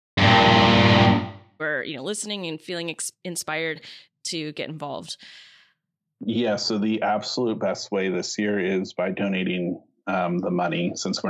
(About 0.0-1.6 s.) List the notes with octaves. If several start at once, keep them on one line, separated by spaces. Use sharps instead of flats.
G2 A#2